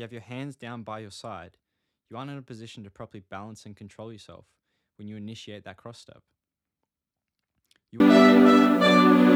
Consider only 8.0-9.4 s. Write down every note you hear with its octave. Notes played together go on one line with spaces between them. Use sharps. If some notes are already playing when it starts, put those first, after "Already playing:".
Already playing: G3 B3 D4
E5
E5
F#3 B3 D4 D5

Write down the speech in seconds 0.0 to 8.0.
you have your hands down by your side, you aren't in a position to properly balance and control yourself when you initiate that cross step. You